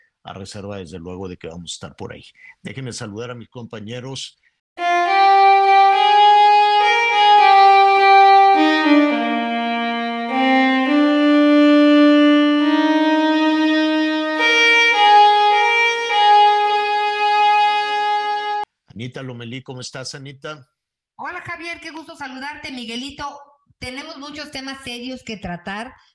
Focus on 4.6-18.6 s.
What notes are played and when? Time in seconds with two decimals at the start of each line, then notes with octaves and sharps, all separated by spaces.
4.79 F4
5.08 G4
5.66 G4
5.95 G#4
6.82 A#4
7.11 G#4
7.40 G4
7.98 G4
8.56 D#4
8.85 D4
9.14 A#3
10.31 C4
10.88 D4
12.63 D#4
14.37 A#4
14.95 G#4
15.53 A#4
16.11 G#4
16.69 G#4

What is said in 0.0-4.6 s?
a reserva desde luego de que vamos a estar por ahí. Déjenme saludar a mis compañeros.